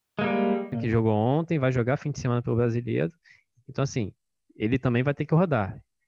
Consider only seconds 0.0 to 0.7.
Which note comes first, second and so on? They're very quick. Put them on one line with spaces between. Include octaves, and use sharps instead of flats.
G#3 A#3 G3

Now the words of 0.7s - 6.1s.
É. Que jogou ontem, vai jogar fim de semana pelo brasileiro. Então, assim, ele também vai ter que rodar.